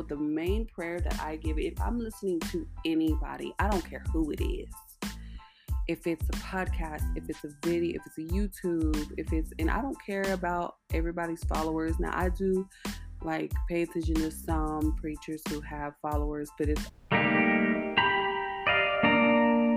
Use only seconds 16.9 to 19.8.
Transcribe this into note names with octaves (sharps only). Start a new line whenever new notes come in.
G3 A3 A#3 D#4 G4
G4 A#5 B5
D5 D#5 F5
A#3 D4 D5 A#5